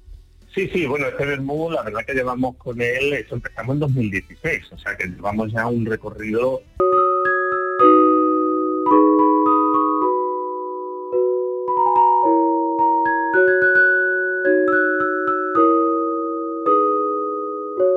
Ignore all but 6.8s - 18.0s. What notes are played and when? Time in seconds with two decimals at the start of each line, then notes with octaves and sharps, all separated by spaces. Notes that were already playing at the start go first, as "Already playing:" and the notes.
Already playing: F#4 C#5 D#6
6.92 D#6
6.97 E6
7.25 G#6
7.52 E6
7.79 D#4 F#4 B4 D#6
8.86 B5
8.91 D#4 G#4 B4 C#6
9.19 B5
9.46 D#6
9.74 C#6
10.01 F#4 B4 B5
11.12 F#4 B4
11.68 B5
11.77 A#5
11.86 G#5
11.96 A#5
12.23 E4 A#4 C#5
12.79 A#5
13.06 G#6
13.34 F#4 C#5 F#6
13.48 G#6
13.62 F#6
13.75 F#6
14.45 D#4 F#4 C#5 G#6
14.68 E6
14.72 F#6
15.00 E6
15.27 E6
15.55 E4 A#4 C#5 D#6
16.66 D#4 G#4 B4 D#6
17.77 F#4 C#5